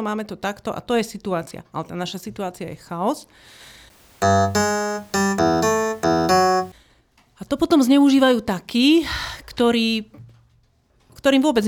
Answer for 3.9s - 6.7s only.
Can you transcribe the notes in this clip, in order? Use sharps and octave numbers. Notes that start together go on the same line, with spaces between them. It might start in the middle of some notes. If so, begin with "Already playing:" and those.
G2
G#3
G3
E2
A3
E2
F#3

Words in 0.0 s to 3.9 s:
máme to takto a to je situácia. Ale tá naša situácia je chaos.